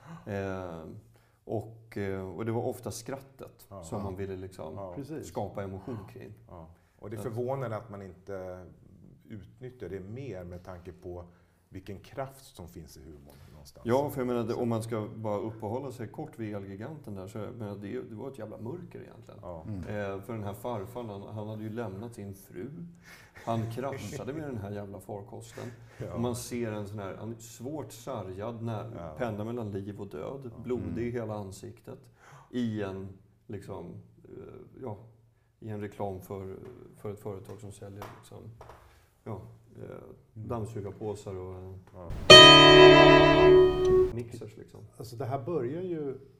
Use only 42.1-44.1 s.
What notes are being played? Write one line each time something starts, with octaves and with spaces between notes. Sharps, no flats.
D3 E4 F#4 D#5